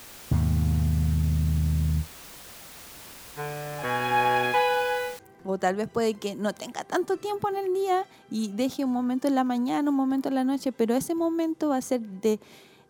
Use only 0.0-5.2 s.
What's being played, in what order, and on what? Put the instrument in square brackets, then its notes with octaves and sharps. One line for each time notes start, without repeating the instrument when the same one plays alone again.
[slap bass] D#2 G#2 B2
[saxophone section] D3
[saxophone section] B2 [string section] G#5
[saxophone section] B4